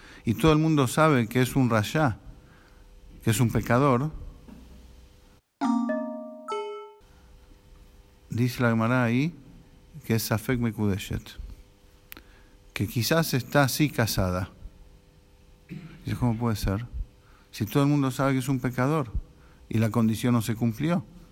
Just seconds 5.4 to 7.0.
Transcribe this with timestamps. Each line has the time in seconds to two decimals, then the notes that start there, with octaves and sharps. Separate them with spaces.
5.61 A#3 C4 C#4 F5 A#5 D6
5.89 D#5
6.48 G#4 A5 E6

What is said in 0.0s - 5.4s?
y todo el mundo sabe que es un rayá, que es un pecador,